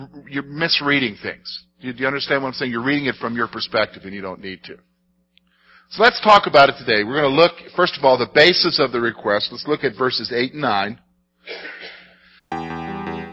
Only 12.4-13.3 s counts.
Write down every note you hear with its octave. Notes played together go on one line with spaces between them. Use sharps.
E2 G5
E2
G3
E2